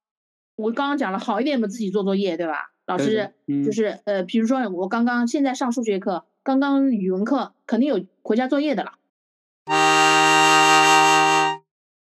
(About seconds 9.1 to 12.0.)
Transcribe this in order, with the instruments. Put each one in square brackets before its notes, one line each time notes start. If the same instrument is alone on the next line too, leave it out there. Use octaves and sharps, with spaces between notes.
[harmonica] D#3 G4 A#5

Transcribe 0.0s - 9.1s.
我刚刚讲了，好一点嘛，自己做作业，对吧？老师就是呃，比如说我刚刚现在上数学课，刚刚语文课肯定有回家作业的了。